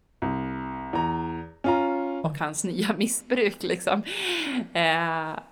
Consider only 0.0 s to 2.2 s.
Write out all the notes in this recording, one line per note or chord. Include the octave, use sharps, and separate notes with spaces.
C2
E2 A#5
C#4 F4 A#5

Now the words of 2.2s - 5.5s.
och hans nya missbruk. Liksom. Eh,